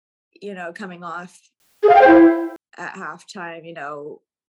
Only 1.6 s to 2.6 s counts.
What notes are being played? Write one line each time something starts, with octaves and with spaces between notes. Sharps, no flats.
G#4
F5
G5
C5
E4